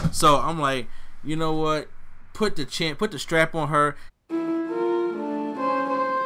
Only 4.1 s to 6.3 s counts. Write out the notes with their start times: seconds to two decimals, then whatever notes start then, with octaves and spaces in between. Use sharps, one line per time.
4.31 E4
4.68 F4 A#4
5.14 A3 D4
5.58 C#4 C5
5.91 C5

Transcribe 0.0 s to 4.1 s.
So I'm like, you know what? Put the champ, put the strap on her.